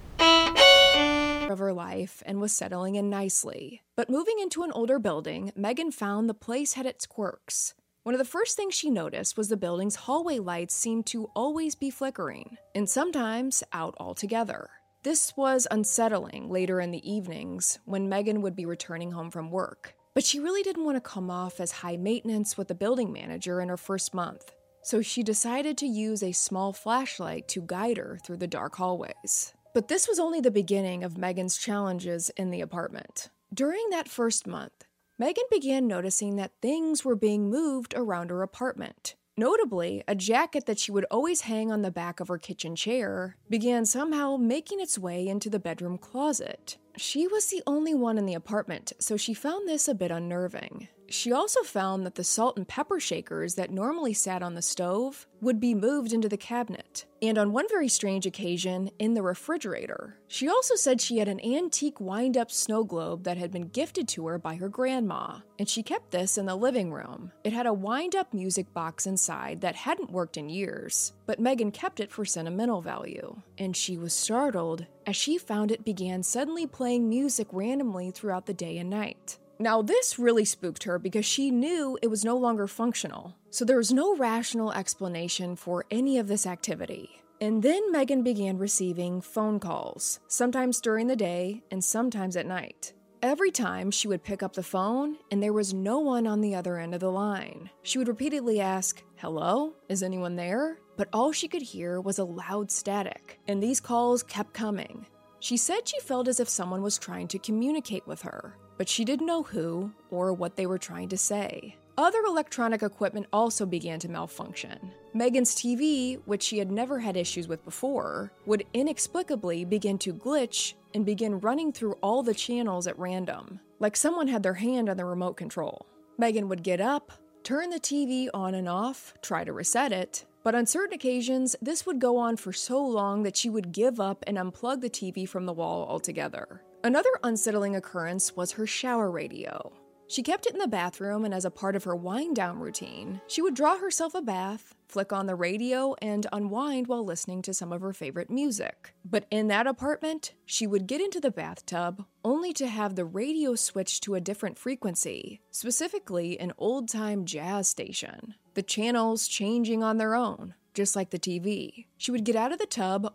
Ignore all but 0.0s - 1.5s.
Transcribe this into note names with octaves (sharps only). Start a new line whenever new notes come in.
E4
C#5 F#5
D4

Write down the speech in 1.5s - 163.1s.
of her life and was settling in nicely. But moving into an older building, Megan found the place had its quirks. One of the first things she noticed was the building's hallway lights seemed to always be flickering, and sometimes out altogether. This was unsettling later in the evenings when Megan would be returning home from work. But she really didn't want to come off as high maintenance with the building manager in her first month. So she decided to use a small flashlight to guide her through the dark hallways. But this was only the beginning of Megan's challenges in the apartment. During that first month, Megan began noticing that things were being moved around her apartment. Notably, a jacket that she would always hang on the back of her kitchen chair began somehow making its way into the bedroom closet. She was the only one in the apartment, so she found this a bit unnerving. She also found that the salt and pepper shakers that normally sat on the stove would be moved into the cabinet, and on one very strange occasion, in the refrigerator. She also said she had an antique wind up snow globe that had been gifted to her by her grandma, and she kept this in the living room. It had a wind up music box inside that hadn't worked in years, but Megan kept it for sentimental value, and she was startled as she found it began suddenly playing music randomly throughout the day and night. Now, this really spooked her because she knew it was no longer functional, so there was no rational explanation for any of this activity. And then Megan began receiving phone calls, sometimes during the day and sometimes at night. Every time she would pick up the phone and there was no one on the other end of the line. She would repeatedly ask, Hello? Is anyone there? But all she could hear was a loud static, and these calls kept coming. She said she felt as if someone was trying to communicate with her, but she didn't know who or what they were trying to say. Other electronic equipment also began to malfunction. Megan's TV, which she had never had issues with before, would inexplicably begin to glitch and begin running through all the channels at random, like someone had their hand on the remote control. Megan would get up, turn the TV on and off, try to reset it, but on certain occasions, this would go on for so long that she would give up and unplug the TV from the wall altogether. Another unsettling occurrence was her shower radio. She kept it in the bathroom, and as a part of her wind down routine, she would draw herself a bath, flick on the radio, and unwind while listening to some of her favorite music. But in that apartment, she would get into the bathtub only to have the radio switch to a different frequency, specifically an old time jazz station. The channels changing on their own, just like the TV. She would get out of the tub,